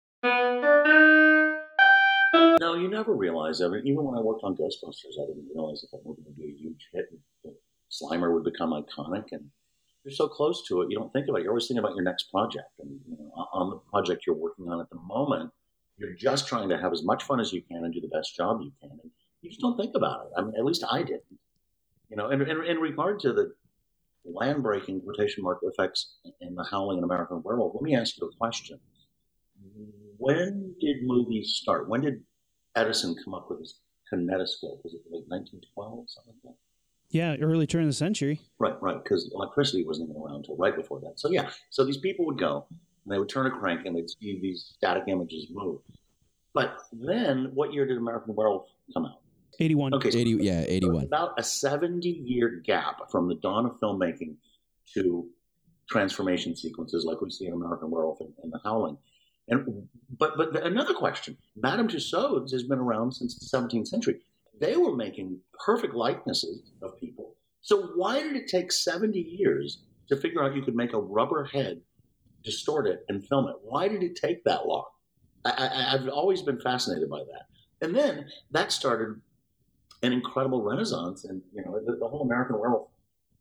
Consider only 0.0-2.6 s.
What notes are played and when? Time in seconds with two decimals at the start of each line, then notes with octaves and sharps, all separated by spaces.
0.24 B3
0.62 D4
0.85 D#4
1.78 G5
2.33 E4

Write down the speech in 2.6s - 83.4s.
No, you never realize it. Even when I worked on Ghostbusters, I didn't realize that that movie would be a huge hit. Slimer would become iconic and you're so close to it, you don't think about it. You're always thinking about your next project. And you know, on the project you're working on at the moment, you're just trying to have as much fun as you can and do the best job you can. And you just don't think about it. I mean, at least I didn't. You know, in, in, in regard to the land breaking quotation mark effects in the Howling and American Werewolf, let me ask you a question. When did movies start? When did Edison come up with his kinetoscope? Was it like 1912, something like that? Yeah, early turn of the century. Right, right, because electricity wasn't even around until right before that. So yeah, so these people would go and they would turn a crank and they'd see these static images move. But then, what year did American Werewolf come out? 81. Okay, so 80, yeah, 81. About a 70 year gap from the dawn of filmmaking to transformation sequences like we see in American Werewolf and, and The Howling. And but but another question: Madame Tussauds has been around since the 17th century. They were making perfect likenesses of people. So why did it take 70 years to figure out you could make a rubber head, distort it, and film it? Why did it take that long? I, have always been fascinated by that. And then that started an incredible renaissance, and you know the, the whole American Werewolf